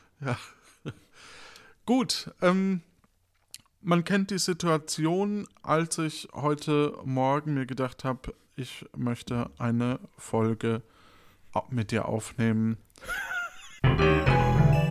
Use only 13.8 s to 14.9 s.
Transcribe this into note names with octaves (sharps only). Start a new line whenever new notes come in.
D#1 C3
D2 D#3 G4 C#5
F1 C3 B4 G#5
E1
D3 E3
D5 E7